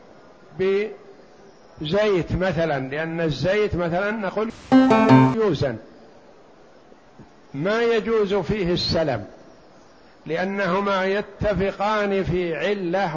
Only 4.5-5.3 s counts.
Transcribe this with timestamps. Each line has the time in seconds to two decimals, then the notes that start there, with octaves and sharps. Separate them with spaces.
4.72 C4
4.90 A3
5.09 C3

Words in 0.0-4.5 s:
بزيت مثلا لأن الزيت مثلا نقول